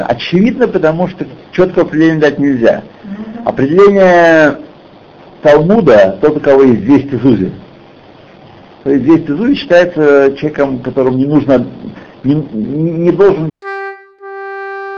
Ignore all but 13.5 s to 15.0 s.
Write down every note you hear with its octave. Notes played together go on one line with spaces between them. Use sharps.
G4
G4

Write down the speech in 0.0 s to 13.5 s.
Очевидно, потому что четкого определения дать нельзя. Определение Талмуда, тот, у кого есть 200 зузи. Есть 200 зузи считается человеком, которому не нужно, не, не должен